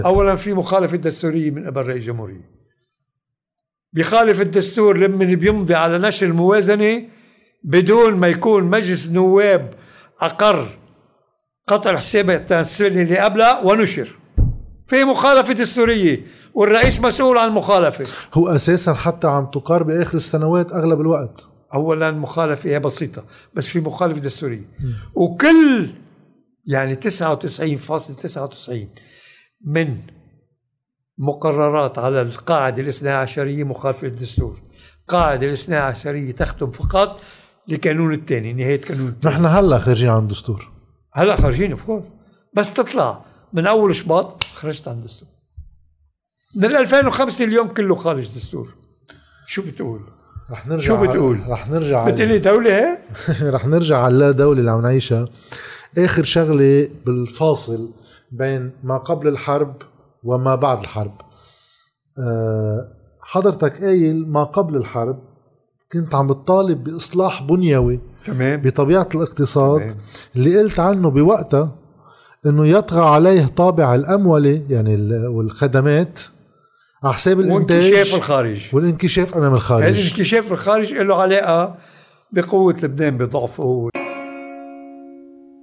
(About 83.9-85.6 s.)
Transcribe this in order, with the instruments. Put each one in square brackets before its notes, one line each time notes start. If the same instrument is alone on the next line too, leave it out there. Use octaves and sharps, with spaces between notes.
[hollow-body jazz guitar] C#4 F4